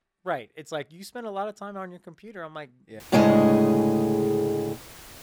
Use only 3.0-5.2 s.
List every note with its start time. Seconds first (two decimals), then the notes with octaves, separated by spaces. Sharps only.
3.12 D2 A2 C#3 G#3 G#4 D#5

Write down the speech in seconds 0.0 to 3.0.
right it's like you spend a lot of time on your computer i'm like Yeah.